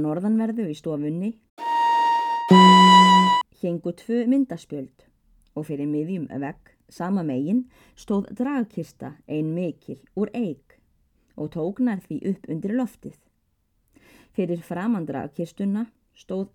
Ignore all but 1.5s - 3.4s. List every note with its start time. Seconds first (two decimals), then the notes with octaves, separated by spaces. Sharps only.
1.64 A#5
2.51 F#3 B5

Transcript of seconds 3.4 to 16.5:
hengu tvö myndaspjöld og fyrir miðjum vegg sama megin stóð dragkista ein mikil úr eig og tóknar því upp undir loftið. Fyrir framandragkistuna stóð